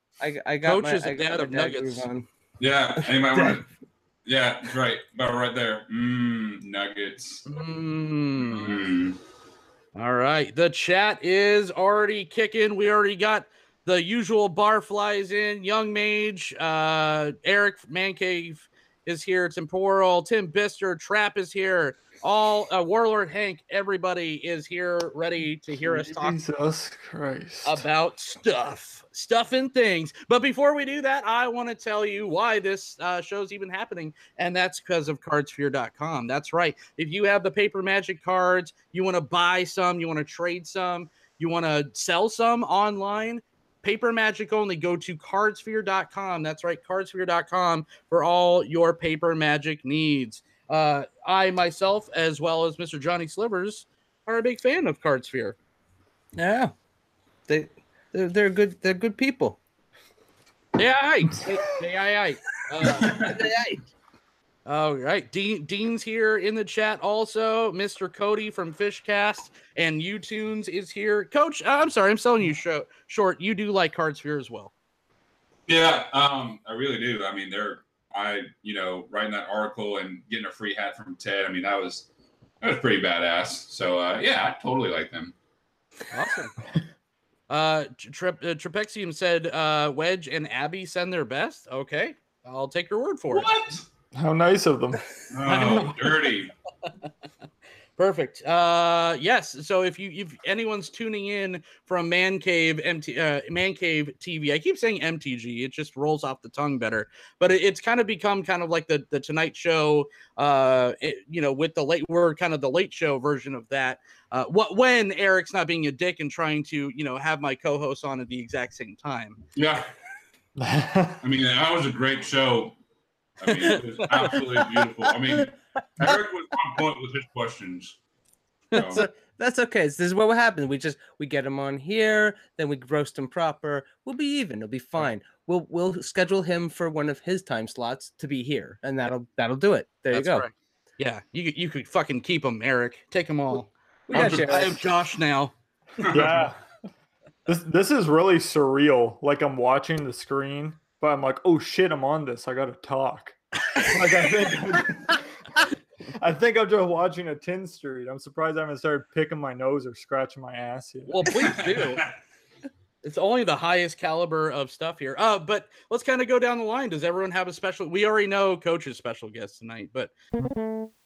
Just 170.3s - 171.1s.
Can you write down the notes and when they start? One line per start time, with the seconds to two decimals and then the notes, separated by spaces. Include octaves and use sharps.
170.34 A#3
170.39 C3
170.45 B3
170.50 C#4
170.56 A3